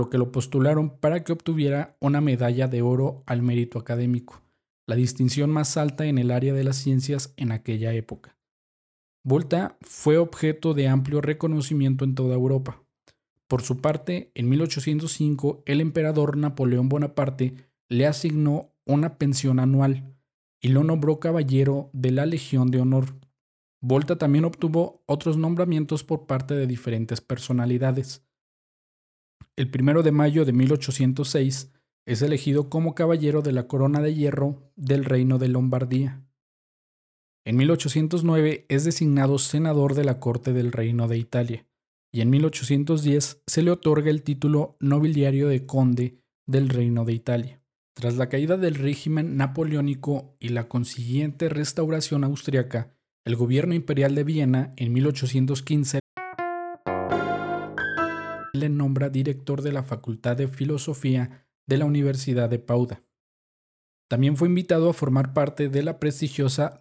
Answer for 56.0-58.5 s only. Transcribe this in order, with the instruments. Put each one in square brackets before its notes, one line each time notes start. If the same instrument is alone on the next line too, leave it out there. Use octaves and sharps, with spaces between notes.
[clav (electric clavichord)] F#4
F4
F#2 F4 C#5
[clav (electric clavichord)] G#1 C#4 [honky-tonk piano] G3 F4
[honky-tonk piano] G6 G#6
E4 E6